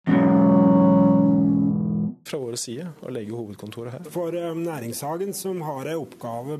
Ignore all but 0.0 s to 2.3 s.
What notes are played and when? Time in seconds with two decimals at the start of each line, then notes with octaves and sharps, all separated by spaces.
0.07 E2 G#2 B2 F#3 C#4